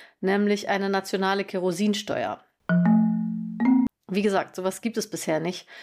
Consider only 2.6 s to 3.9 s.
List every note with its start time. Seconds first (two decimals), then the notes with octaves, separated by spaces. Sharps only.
2.69 F3
2.86 A3
3.60 A#3
3.65 C4